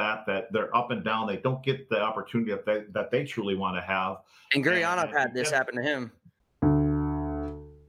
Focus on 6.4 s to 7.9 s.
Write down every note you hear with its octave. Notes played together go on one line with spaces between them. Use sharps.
D2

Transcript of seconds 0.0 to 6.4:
that that they're up and down they don't get the opportunity that they that they truly want to have. And Gurianov had this happen to him.